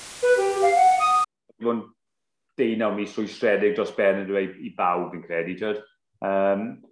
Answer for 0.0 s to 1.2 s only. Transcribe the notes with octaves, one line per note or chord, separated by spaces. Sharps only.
B4
G4
F5
F#5
D#6